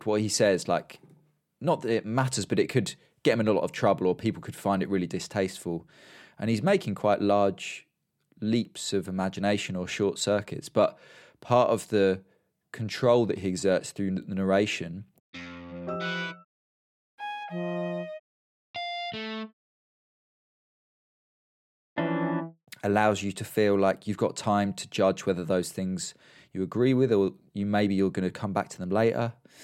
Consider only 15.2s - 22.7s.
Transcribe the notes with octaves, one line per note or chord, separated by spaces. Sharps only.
F2
F3
G4 D#5 E6
E3 E4 F#5
G#5
F3 D#5
F5
A3
E3 F3 C#4 D4